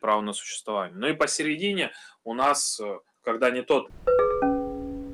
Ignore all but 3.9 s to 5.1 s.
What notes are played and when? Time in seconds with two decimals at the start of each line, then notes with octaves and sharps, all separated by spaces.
4.07 B4
4.19 G#4
4.30 G#4
4.42 C#4